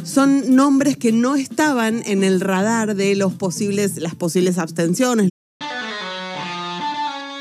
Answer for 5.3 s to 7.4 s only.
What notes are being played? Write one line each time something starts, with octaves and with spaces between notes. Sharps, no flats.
D4
B3
A3
G#3
F#3
D3
F3
D4
D4
C#4